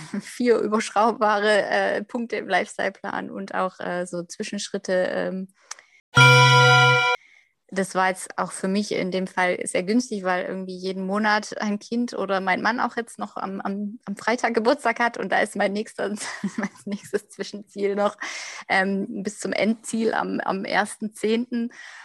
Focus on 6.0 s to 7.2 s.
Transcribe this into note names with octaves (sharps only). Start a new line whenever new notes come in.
C3 B4 F#5 B5 F6 D7